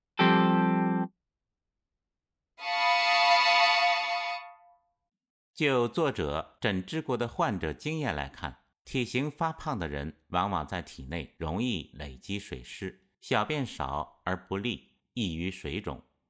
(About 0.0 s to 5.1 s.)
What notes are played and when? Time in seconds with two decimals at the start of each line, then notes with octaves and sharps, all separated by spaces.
0.19 F3 G3 C4 G4 A4
2.63 F5 A5 B5 C#6 D#6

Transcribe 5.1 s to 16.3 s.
就作者诊治过的患者经验来看，体型发胖的人往往在体内容易累积水湿，小便少而不利，易于水肿。